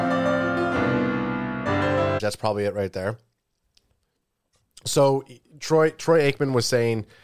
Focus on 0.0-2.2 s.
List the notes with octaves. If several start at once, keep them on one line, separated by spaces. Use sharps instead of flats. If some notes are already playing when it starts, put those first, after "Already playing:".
Already playing: A2 F3 A3 C4 D5 F5
D5
D5
F4
F4
C2 B2 B3 D4
G2 D3 G3 D4 D5
C5
E4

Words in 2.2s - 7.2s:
that's probably it right there. So Troy Troy Aikman was saying,